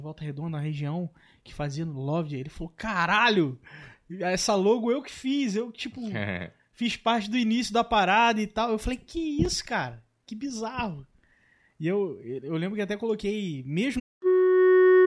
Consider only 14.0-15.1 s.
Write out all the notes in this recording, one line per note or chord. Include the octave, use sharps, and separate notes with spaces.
F#4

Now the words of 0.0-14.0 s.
Volta Redonda, na região, que fazia Love. Ele falou, caralho, essa logo eu que fiz, eu tipo fiz parte do início da parada e tal. Eu falei, que isso, cara? Que bizarro. E eu, eu lembro que até coloquei, mesmo